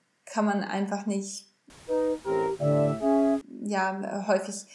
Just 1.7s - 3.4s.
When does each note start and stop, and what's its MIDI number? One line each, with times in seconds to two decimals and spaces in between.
1.88 2.13 63
1.88 2.13 71
2.25 2.46 33
2.25 2.46 60
2.25 2.54 67
2.25 2.46 70
2.60 2.95 45
2.60 2.92 50
2.60 2.95 67
2.60 2.86 74
2.60 2.95 76
3.01 3.35 61
3.01 3.37 68
3.01 3.34 76